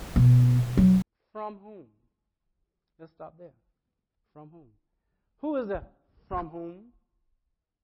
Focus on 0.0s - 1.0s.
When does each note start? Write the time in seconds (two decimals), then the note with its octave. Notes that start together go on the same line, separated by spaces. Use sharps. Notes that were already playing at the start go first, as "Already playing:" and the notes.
0.16 B2
0.77 F#3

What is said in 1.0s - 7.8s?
from whom? Let's stop there. From whom? Who is the from whom?